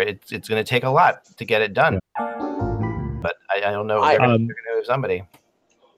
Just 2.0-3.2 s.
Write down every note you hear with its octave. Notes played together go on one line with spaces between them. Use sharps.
A#3 D5 F5 F#5 G#5 A5
C#4 D4 F#4 G4 A4
G#1 A2 F4 A#4
A2 E3 G4 B5
C#2 A#2